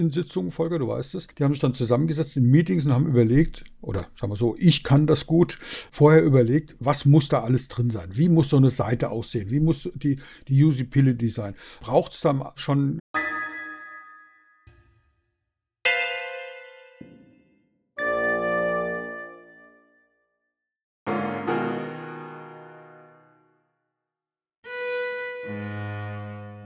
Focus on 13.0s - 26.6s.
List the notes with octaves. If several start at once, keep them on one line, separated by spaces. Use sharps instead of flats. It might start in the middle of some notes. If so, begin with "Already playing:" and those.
D#6 G#6 A6 B6
B4 C5 F5 A5
A#1 D5 A6
G#2 D3 A#3 C#4 F4
B2 D#3 F4 F#4 G#4 A#4
B4
G#2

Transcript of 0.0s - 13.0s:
in Sitzungen, Volker, du weißt es, die haben sich dann zusammengesetzt in Meetings und haben überlegt, oder sagen wir so, ich kann das gut, vorher überlegt, was muss da alles drin sein? Wie muss so eine Seite aussehen? Wie muss die, die Usability sein? Braucht es da schon